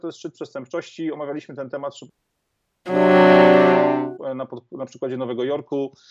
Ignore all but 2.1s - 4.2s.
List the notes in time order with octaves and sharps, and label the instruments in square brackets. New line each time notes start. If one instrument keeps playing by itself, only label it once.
[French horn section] C3 D4 [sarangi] F#3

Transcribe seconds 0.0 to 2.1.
to jest szczyt przestępczości, omawialiśmy ten temat